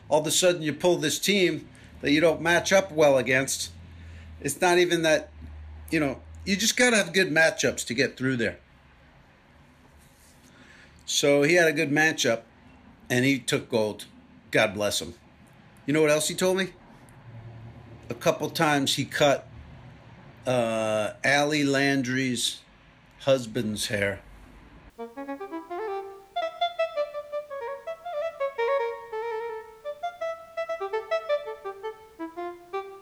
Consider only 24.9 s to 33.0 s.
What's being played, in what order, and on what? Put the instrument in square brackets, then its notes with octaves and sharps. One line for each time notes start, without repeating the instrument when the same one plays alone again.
[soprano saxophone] A#3
C#4
C#4
G4
E4
F4
A4
G4
F5
E5
F5
E5
D5
D5
D5
C#5
A#4
C#5
E5
F5
D5
E5
C#5
A#4
C#5
A#4
A4
A#4
A4
A#4
A4
D5
F5
E5
E5
E5
G4
A4
E5
D5
A4
G4
A4
E4
F4
G4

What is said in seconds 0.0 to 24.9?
All of a sudden, you pull this team that you don't match up well against. It's not even that, you know, you just got to have good matchups to get through there. So he had a good matchup and he took gold. God bless him. You know what else he told me? A couple times he cut uh, Ali Landry's husband's hair.